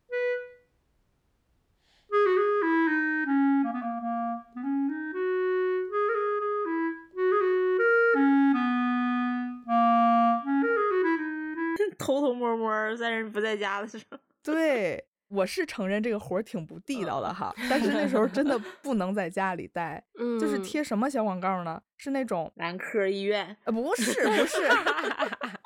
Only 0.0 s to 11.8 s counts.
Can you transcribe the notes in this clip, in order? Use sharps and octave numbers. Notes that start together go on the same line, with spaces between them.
B4
G#4
F#4
G#4
E4
D#4
C#4
A#3
B3
A#3
A#3
B3
C#4
D#4
F#4
G#4
A#4
G#4
G#4
E4
F#4
G#4
F#4
A#4
C#4
B3
A#3
C#4
A#4
G#4
F#4
E4
D#4
E4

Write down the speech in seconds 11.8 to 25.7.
偷偷摸摸在人不在家的时候， 对我是承认这个活儿挺不地道的哈，但是那时候真的 不能在家里待，嗯，就是贴什么小广告呢？是那种男科医院，呃不是不是